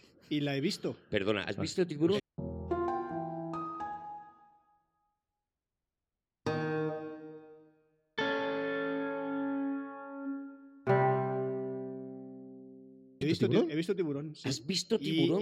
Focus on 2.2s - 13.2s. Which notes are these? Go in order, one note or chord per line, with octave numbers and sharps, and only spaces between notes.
E1
F4
G5
E3
D#6
G#5
D#3
C#4 A4
C3 G3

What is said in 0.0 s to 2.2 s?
y la he visto. Perdona, ¿has visto tiburón?